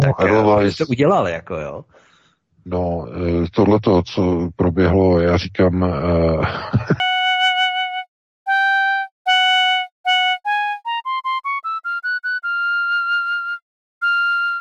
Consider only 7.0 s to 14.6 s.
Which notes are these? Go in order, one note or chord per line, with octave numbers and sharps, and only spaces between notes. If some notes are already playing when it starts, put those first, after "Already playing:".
Already playing: F#5
G5
F#5
F#5
G#5
A#5
C6
C6
C#6
E6
F6
F#6
F#6
F6
F6